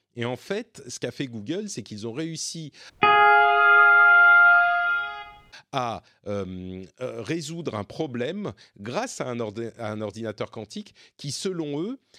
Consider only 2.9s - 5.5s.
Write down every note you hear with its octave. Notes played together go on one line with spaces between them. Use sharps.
G#4 F5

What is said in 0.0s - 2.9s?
Et en fait, ce qu'a fait Google, c'est qu'ils ont réussi